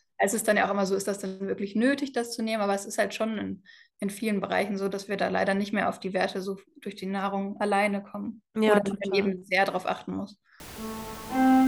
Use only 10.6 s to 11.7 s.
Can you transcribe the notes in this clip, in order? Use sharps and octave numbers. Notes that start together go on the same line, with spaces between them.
A3
C4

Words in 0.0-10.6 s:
es ist dann ja auch immer so, ist das dann wirklich nötig, das zu nehmen? Aber es ist halt schon in, in vielen Bereichen so, dass wir da leider nicht mehr auf die Werte so durch die Nahrung alleine kommen. Ja, Oder man eben sehr darauf achten muss.